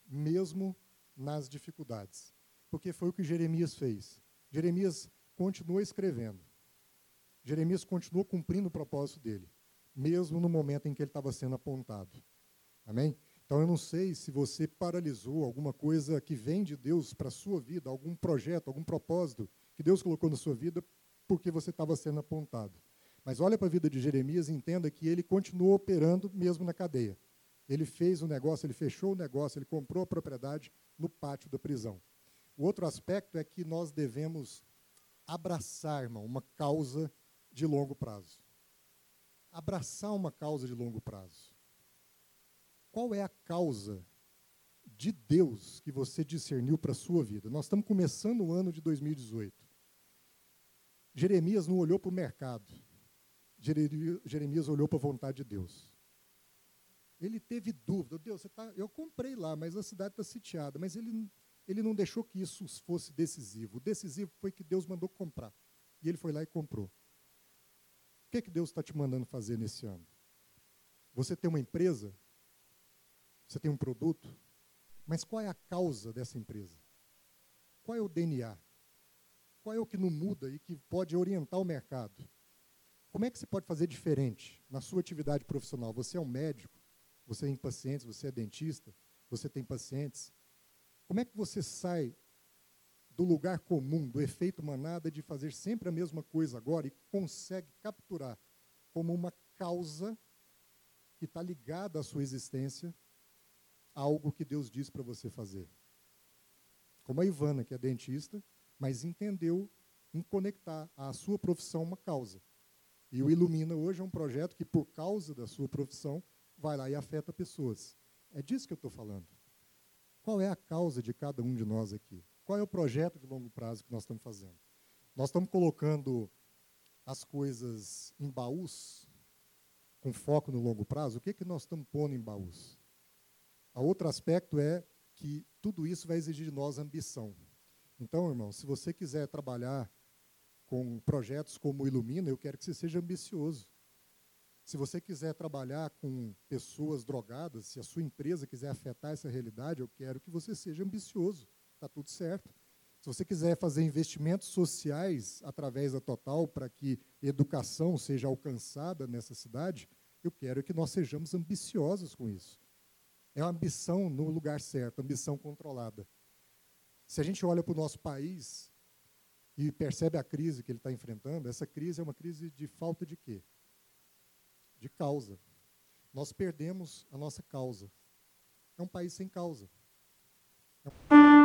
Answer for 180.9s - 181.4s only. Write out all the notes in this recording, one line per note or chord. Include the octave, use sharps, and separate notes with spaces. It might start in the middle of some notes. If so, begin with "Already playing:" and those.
D4